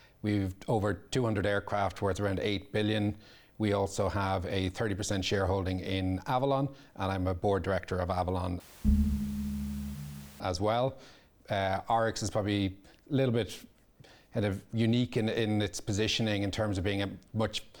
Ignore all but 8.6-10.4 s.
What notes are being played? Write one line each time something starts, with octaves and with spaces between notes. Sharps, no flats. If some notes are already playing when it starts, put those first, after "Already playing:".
D2 G#3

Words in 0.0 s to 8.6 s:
We've over 200 aircraft worth around 8 billion. We also have a 30% shareholding in Avolon, and I'm a board director of Avolon